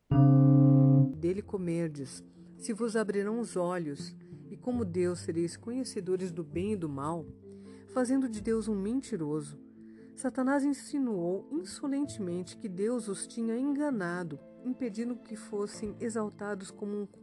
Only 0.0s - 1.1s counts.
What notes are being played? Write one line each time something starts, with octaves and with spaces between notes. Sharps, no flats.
C#3 C4 D4